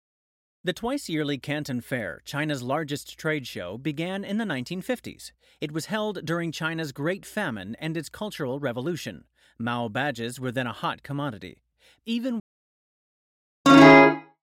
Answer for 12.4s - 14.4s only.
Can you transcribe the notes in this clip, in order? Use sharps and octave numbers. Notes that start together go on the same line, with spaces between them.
D#3 C#4 E4 F4 G#4